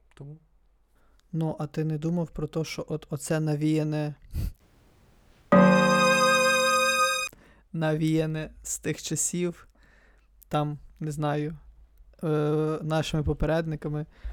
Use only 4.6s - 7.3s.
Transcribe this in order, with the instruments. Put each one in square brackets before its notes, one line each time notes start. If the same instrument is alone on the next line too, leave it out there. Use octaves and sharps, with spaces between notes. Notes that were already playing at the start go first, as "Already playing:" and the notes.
[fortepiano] D#2 [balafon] F#3 [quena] C5 [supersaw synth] D#6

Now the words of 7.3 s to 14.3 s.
навіяне з тих часів, там, не знаю, е, нашими попередниками,